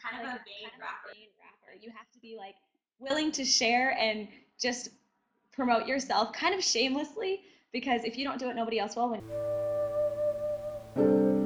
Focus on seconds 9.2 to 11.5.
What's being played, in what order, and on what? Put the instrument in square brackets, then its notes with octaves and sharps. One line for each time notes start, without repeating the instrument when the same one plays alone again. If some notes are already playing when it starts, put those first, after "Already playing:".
Already playing: [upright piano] A2
[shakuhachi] D5
[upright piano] C3 G3 D4 A4 [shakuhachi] C5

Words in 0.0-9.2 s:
kind of a vain kind of rapper. vain rapper. You have to be like willing to share and just promote yourself kind of shamelessly because if you don't do it nobody else will when